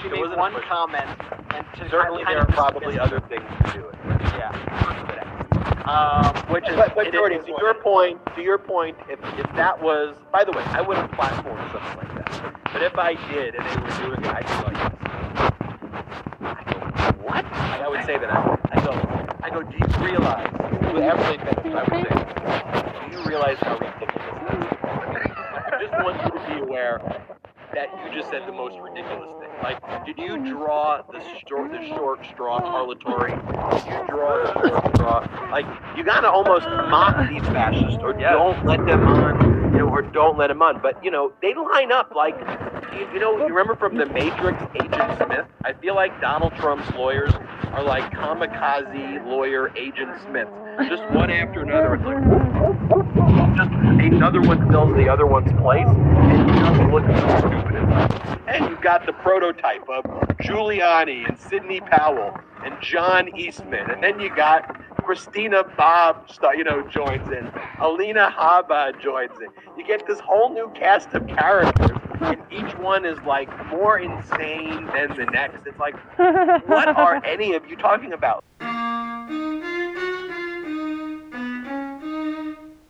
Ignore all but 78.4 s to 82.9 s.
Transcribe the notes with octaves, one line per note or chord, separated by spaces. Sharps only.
A#3
D#4
F4
F#4
F4
D#4
B3
C#4
D#4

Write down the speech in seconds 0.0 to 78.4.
she made one comment, and to Certainly, there are probably other things to do it. Yeah. Um, which is, But- but Jordan, to your point, to your point, if, if that was, by the way, I wouldn't platform something like that. But if I did and they were doing it, I'd be like, I go, what? I would say that. I, I go, I go, do you realize, after they finish, I would say, realize how ridiculous this is? I just want you to be aware that you just said the most ridiculous thing. Like, did you draw the short, the short straw Parlatore? Did you draw the short straw? Like, you gotta almost mock these fascists, or don't let them on, you know, or don't let them on. But you know, they line up like, you, you know, you remember from the Matrix, Agent Smith. I feel like Donald Trump's lawyers are like kamikaze lawyer Agent Smith, just one after another. It's like just another one fills the other one's place, and you just look so stupid. And you've got the prototype of Giuliani and Sidney Powell and John Eastman, and then you got Christina Bobb, you know, joins in. Alina Habba joins in. You get this whole new cast of characters, and each one is like more insane than the next. It's like, what are any of you talking about?